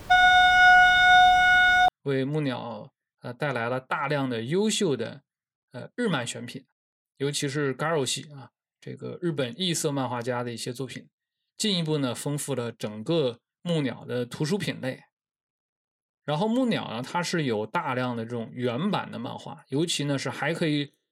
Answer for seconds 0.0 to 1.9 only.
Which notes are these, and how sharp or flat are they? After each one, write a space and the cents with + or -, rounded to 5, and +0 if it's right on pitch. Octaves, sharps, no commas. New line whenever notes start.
F#5 -25